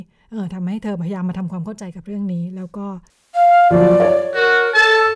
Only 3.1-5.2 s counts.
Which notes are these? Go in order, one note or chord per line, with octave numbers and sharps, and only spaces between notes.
F5
F3 F#3 D5
C#5
F#4 A#4
A4 A5